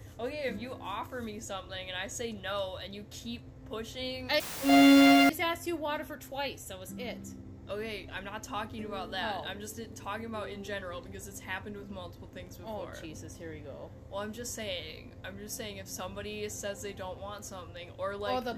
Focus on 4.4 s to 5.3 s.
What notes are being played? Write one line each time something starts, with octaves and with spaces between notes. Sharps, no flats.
C#4 F5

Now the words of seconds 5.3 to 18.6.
just asked you water for twice. That was it. Okay, I'm not talking about that. Oh. I'm just talking about in general because it's happened with multiple things oh, before. Oh Jesus, here we go. Well, I'm just saying. I'm just saying if somebody says they don't want something, or oh, like oh, the